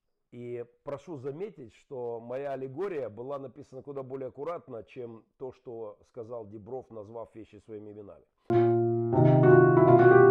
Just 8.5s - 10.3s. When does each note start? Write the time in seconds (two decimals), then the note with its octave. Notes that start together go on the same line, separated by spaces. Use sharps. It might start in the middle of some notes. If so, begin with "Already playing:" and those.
Already playing: A#2 F4
9.12 C3 D#3
9.43 F#4
9.49 F4
9.77 E4
9.85 B2 F4
9.99 F#4
10.11 G4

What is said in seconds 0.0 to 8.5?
и прошу заметить, что моя аллегория была написана куда более аккуратно, чем то, что сказал Дебров, назвав вещи своими именами.